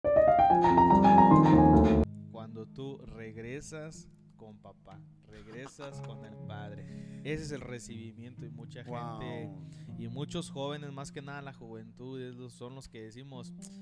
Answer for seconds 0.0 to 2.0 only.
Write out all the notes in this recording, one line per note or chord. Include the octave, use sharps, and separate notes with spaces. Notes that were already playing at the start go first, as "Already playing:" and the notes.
D5
D#5
F5
G5
F3 G#5
A#5
F2
A#5
G3 A#5
G#5
F2
A#5
D#3 C6
A#5
D#2
G#5
D2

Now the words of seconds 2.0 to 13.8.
cuando tú regresas con papá, regresas con el padre. Ese es el recibimiento y mucha gente y muchos jóvenes, más que nada la juventud, son los que decimos,